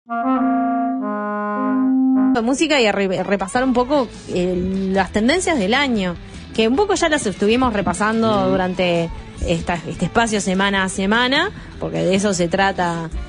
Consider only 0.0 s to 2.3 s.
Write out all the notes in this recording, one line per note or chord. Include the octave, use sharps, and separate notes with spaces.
A#3
C4
A#3 C4
G#3
C4
G#3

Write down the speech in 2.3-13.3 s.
de música y a re- repasar un poco eh, las tendencias del año, que un poco ya las estuvimos repasando durante esta- este espacio semana a semana, porque de eso se trata